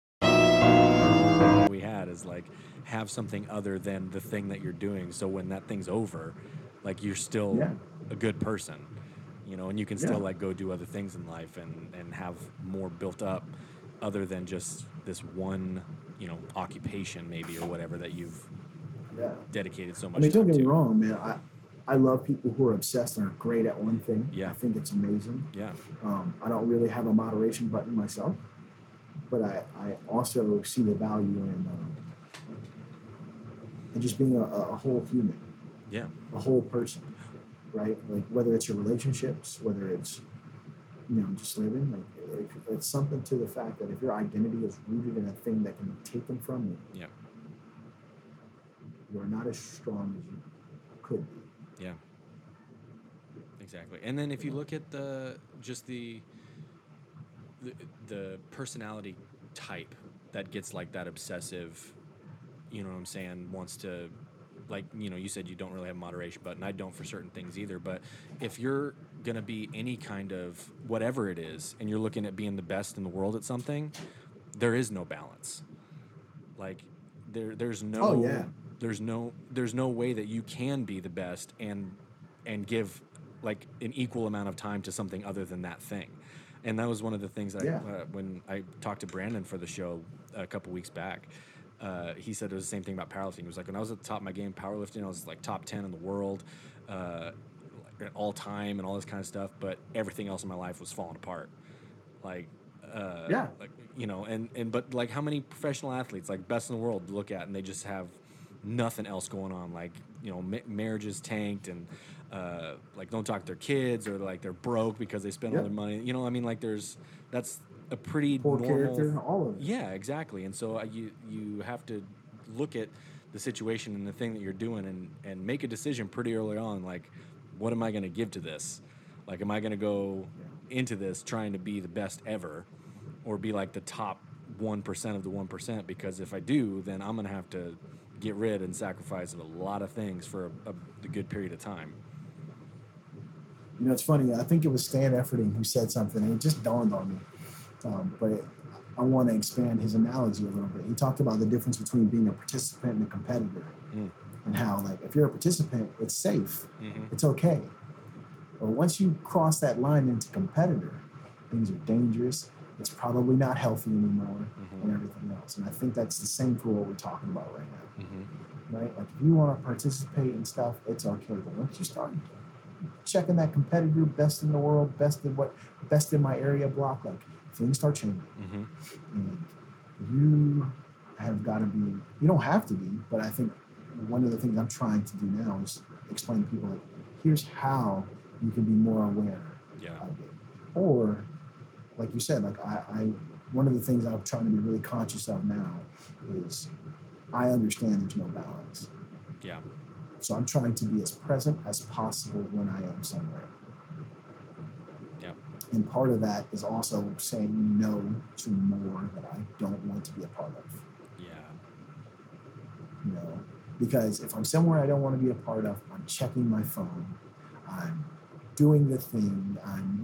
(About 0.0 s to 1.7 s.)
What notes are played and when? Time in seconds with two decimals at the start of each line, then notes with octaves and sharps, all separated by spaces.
0.22 A#1 A#2 F#3 B3 D#4 E5
0.61 A#1 A#2 F#3 B3 D#4 F5
1.01 A1 G#2 E3
1.40 A1 G#2 E3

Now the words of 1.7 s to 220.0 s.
we had is like have something other than the thing that you're doing so when that thing's over like you're still Yeah. a good person you know and you can still Yeah. like go do other things in life and and have more built up other than just this one you know occupation maybe or whatever that you've yeah. dedicated so I much mean, don't get me wrong, man. I, I love people who are obsessed and are great at one thing. Yeah. I think it's amazing. yeah Um, I don't really have a moderation button myself, but I, I also see the value in, um, in just being a, a whole human, yeah a whole person, right? Like whether it's your relationships, whether it's you know just living, like it's something to the fact that if your identity is rooted in a thing that can be taken from you, yeah you are not as strong as you could be. Yeah. Exactly. And then if you look at the just the the, the personality type that gets like that obsessive, you know what I'm saying, wants to like, you know, you said you don't really have a moderation button. I don't for certain things either, but if you're going to be any kind of whatever it is and you're looking at being the best in the world at something, there is no balance. Like there there's no Oh, yeah. there's no there's no way that you can be the best and and give like an equal amount of time to something other than that thing and that was one of the things that Yeah. I, uh, when i talked to brandon for the show a couple weeks back uh, he said it was the same thing about powerlifting. He was like, when I was at the top of my game, powerlifting, I was like top 10 in the world, uh, like, all time and all this kind of stuff, but everything else in my life was falling apart. Like, uh, Yeah. like you know, and and but like how many professional athletes, like best in the world, look at and they just have nothing else going on. Like you know, ma- marriages tanked and uh, like don't talk to their kids or like they're broke because they spend all their money. You know, I mean, like there's that's a pretty Poor normal, character, all of it. yeah, exactly. And so uh, you you have to look at the situation and the thing that you're doing and and make a decision pretty early on. Like, what am I going to give to this? Like, am I going to go into this trying to be the best ever, or be like the top one percent of the one percent? Because if I do, then I'm going to have to get rid and sacrifice of a lot of things for a, a, a good period of time. You know, it's funny. I think it was Stan Efferding who said something, and it just dawned on me. Um, but it, I want to expand his analogy a little bit. He talked about the difference between being a participant and a competitor, Mm. and how, like, if you're a participant, it's safe, Mhm. it's okay. But once you cross that line into competitor, things are dangerous. It's probably not healthy anymore, and everything else. And I think that's the same for what we're talking about right now Mm-hmm. right? Like if you want to participate in stuff, it's okay. But once you start checking that competitor, best in the world, best in what, best in my area block, like things start changing, Mm-hmm. and you have got to be. You don't have to be, but I think one of the things I'm trying to do now is explain to people like, here's how you can be more aware Yeah. of it, or like you said, like I, I one of the things I'm trying to be really conscious of now is I understand there's no balance. Yeah. So I'm trying to be as present as possible when I am somewhere. And part of that is also saying no to more that I don't want to be a part of. Yeah. You know, because if I'm somewhere I don't want to be a part of, I'm checking my phone, I'm doing the thing, I'm